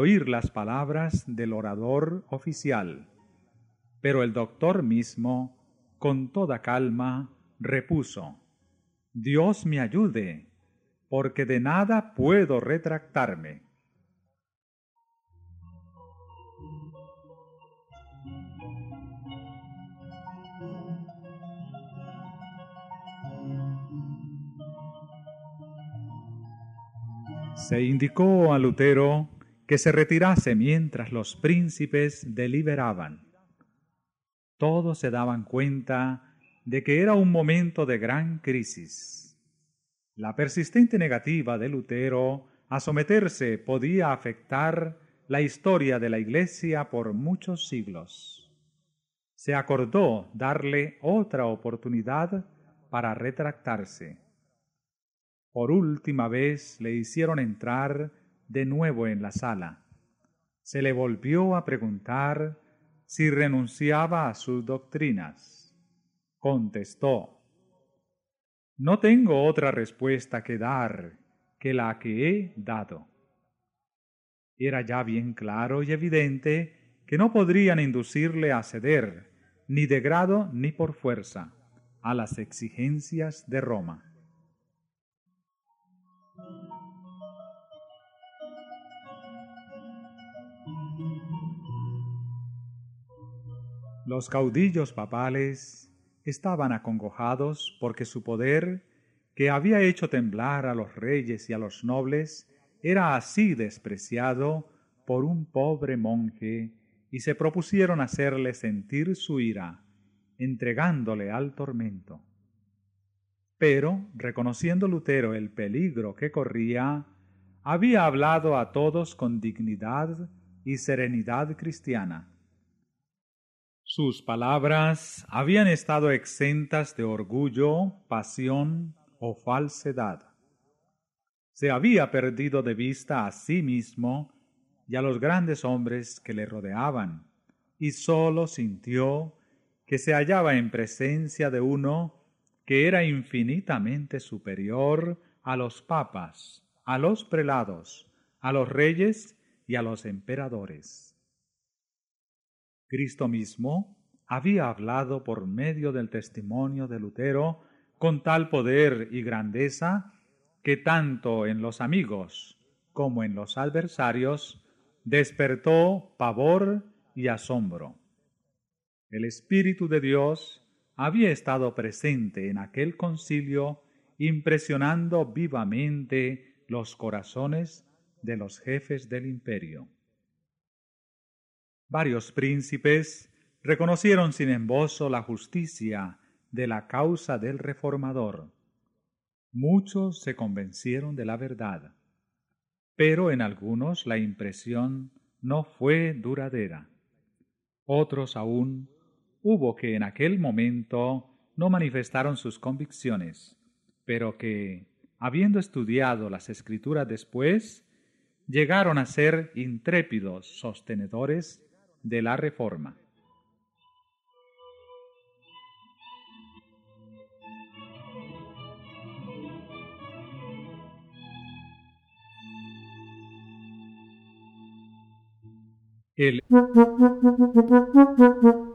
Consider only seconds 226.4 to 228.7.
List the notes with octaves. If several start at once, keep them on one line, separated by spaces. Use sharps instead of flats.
B3
A#3
B3
B3
B3
A#3
B3
C#4
B3
A#3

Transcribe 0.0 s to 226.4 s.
oír las palabras del orador oficial. Pero el doctor mismo, con toda calma, repuso, Dios me ayude, porque de nada puedo retractarme. Se indicó a Lutero que se retirase mientras los príncipes deliberaban. Todos se daban cuenta de que era un momento de gran crisis. La persistente negativa de Lutero a someterse podía afectar la historia de la Iglesia por muchos siglos. Se acordó darle otra oportunidad para retractarse. Por última vez le hicieron entrar de nuevo en la sala. se le volvió a preguntar si renunciaba a sus doctrinas. Contestó, No tengo otra respuesta que dar que la que he dado. Era ya bien claro y evidente que no podrían inducirle a ceder, ni de grado ni por fuerza, a las exigencias de Roma. Los caudillos papales estaban acongojados porque su poder, que había hecho temblar a los reyes y a los nobles, era así despreciado por un pobre monje, y se propusieron hacerle sentir su ira, entregándole al tormento. Pero, reconociendo Lutero el peligro que corría, había hablado a todos con dignidad y serenidad cristiana. Sus palabras habían estado exentas de orgullo, pasión o falsedad. Se había perdido de vista a sí mismo y a los grandes hombres que le rodeaban, y sólo sintió que se hallaba en presencia de uno que era infinitamente superior a los papas, a los prelados, a los reyes y a los emperadores. Cristo mismo había hablado por medio del testimonio de Lutero con tal poder y grandeza que tanto en los amigos como en los adversarios despertó pavor y asombro. El Espíritu de Dios había estado presente en aquel concilio impresionando vivamente los corazones de los jefes del imperio. Varios príncipes reconocieron sin embozo la justicia de la causa del reformador. Muchos se convencieron de la verdad, pero en algunos la impresión no fue duradera. Otros aún hubo que en aquel momento no manifestaron sus convicciones, pero que, habiendo estudiado las escrituras después, llegaron a ser intrépidos sostenedores de la Reforma. El